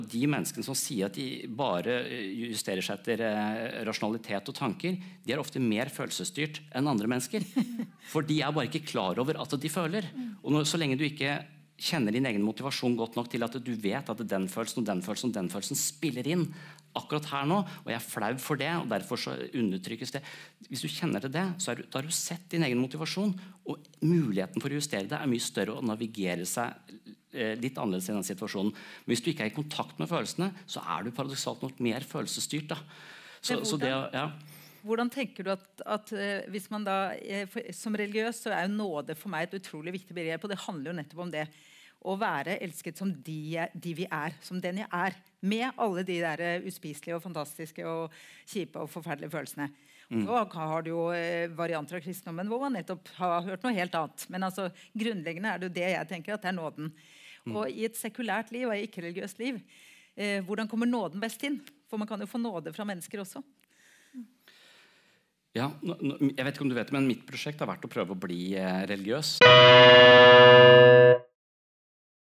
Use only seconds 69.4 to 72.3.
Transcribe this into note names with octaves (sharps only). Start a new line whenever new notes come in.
B4 D#5